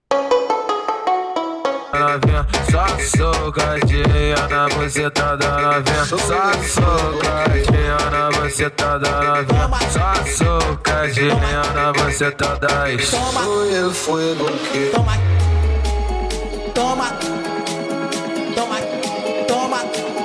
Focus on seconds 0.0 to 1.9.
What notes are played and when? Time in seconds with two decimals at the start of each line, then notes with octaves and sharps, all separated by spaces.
0.11 C#4
0.31 B4
0.50 A4
0.69 G#4
0.88 A4
1.07 F#4
1.36 E4
1.65 C#4